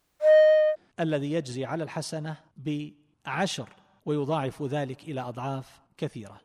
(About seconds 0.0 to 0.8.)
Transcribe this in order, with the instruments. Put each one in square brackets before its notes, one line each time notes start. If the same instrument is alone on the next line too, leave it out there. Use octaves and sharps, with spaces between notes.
[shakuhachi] D#5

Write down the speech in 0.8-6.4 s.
الذي يجزي على الحسنة بعشر ويضاعف ذلك إلى أضعاف كثيرة.